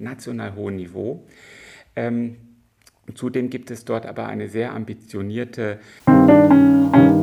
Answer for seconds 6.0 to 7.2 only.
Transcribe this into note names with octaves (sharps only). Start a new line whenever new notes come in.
G2 D#3 C4
D4
C#4
G2 D#3 C#4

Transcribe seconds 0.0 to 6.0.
national hohen Niveau. Ähm, Zudem gibt es dort aber eine sehr ambitionierte